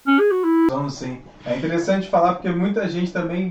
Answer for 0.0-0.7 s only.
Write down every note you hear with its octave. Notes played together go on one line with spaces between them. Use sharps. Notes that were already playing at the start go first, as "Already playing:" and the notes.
C#4
G#4
F#4
E4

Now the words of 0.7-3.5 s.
vamos sim. É interessante falar porque muita gente também